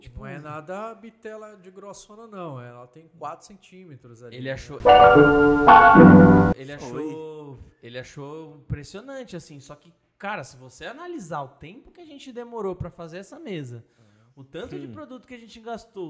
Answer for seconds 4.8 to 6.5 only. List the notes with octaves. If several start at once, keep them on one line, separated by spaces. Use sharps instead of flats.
B4 D5 F#5 F7
D6 F6
D3
F5 G5 A5 C#6 F6 F#6
G2 E3 F#3 B3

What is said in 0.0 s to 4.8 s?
Tipo, Não é nada bitela de grossona, não. Ela tem 4 centímetros ali. Ele né? achou,